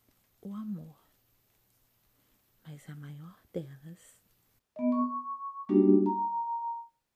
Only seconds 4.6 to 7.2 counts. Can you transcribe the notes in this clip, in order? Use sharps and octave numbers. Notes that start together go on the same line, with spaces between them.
B3 D#5
C#6
G3 A#3 D4 D#4 F#4 G4
A#5